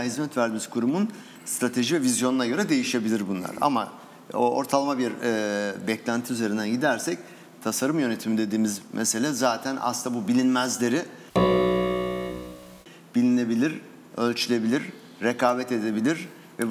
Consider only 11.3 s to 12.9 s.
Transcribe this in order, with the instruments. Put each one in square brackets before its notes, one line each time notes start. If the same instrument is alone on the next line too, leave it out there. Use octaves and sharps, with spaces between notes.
[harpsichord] B1